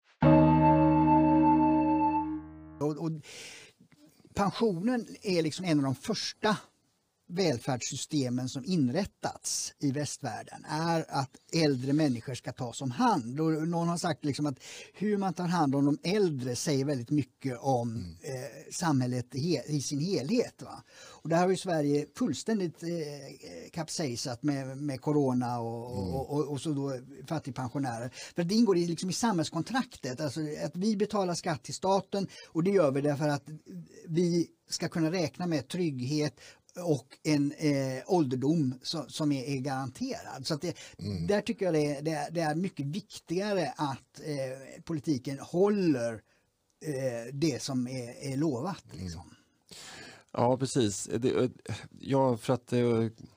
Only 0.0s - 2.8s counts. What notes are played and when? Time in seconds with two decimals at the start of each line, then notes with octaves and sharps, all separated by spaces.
0.23 D#2 B3 D#4 C#5 D#5 A5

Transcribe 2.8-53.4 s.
Och, och pensionen är liksom en av de första välfärdssystemen som inrättats i västvärlden är att äldre människor ska tas om hand. Och någon har sagt liksom att hur man tar hand om de äldre säger väldigt mycket om eh, samhället he- i sin helhet. Va? Och där har ju Sverige fullständigt eh, kapsejsat med, med corona och, och, och, och så då fattigpensionärer. För det ingår i, liksom i samhällskontraktet, alltså att vi betalar skatt till staten och det gör vi därför att vi ska kunna räkna med trygghet och en eh, ålderdom som, som är, är garanterad. Så det, där tycker jag det är, det, det är mycket viktigare att eh, politiken håller eh, det som är, är lovat. Liksom. Ja, precis. Det, ja, för att eh,